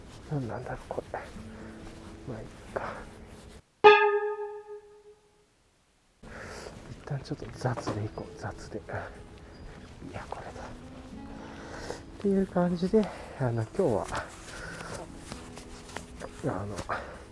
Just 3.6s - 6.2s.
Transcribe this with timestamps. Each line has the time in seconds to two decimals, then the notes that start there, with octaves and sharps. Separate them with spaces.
3.84 G#4 G#5 A5